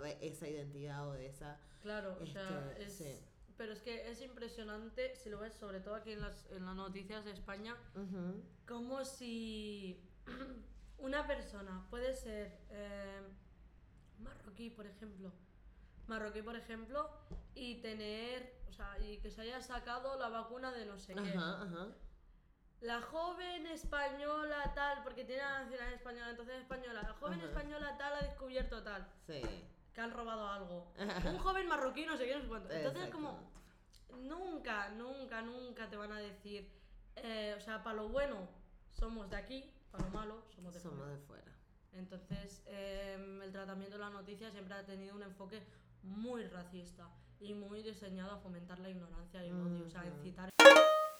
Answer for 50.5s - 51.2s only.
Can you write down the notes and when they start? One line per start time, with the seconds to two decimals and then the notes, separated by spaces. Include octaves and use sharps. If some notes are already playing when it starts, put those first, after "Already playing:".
50.60 A#4
50.65 C#5
50.70 A#4
50.76 D#5